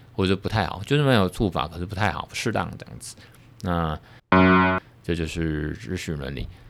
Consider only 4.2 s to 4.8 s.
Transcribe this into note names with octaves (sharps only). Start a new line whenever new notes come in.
F#2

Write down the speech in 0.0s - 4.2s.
或者说不太好，就是没有触法，可是不太好，不适当这样子。那